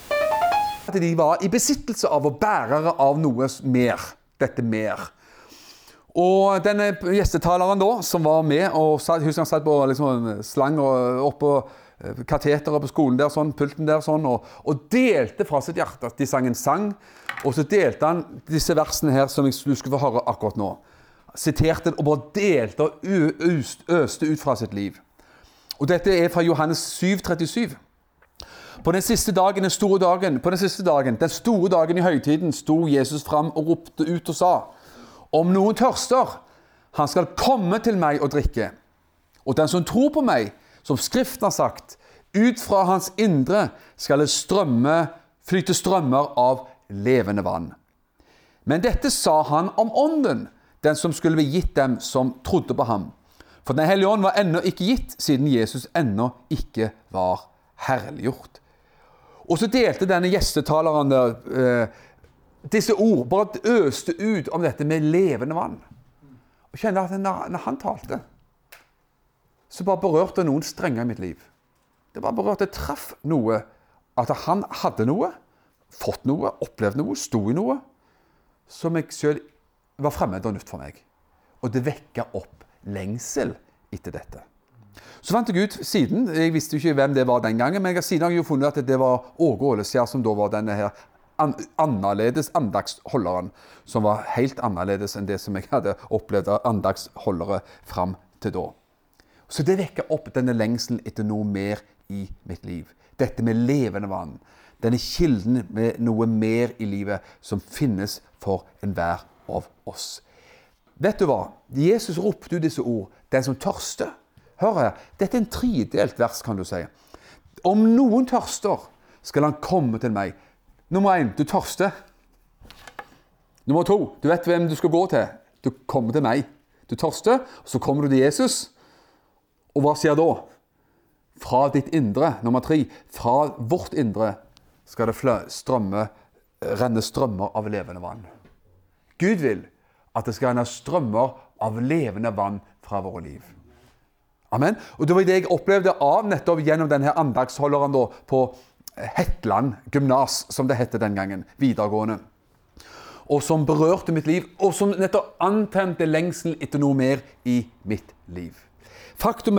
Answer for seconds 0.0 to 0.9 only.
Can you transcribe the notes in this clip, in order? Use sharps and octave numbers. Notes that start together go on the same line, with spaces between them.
D5
D#5
A5
F5
G#5